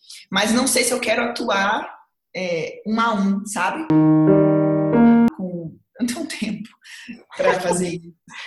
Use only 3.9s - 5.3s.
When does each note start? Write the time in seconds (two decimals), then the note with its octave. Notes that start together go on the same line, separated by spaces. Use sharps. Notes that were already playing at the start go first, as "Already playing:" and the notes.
Already playing: D#3
4.27 G3
4.93 A#3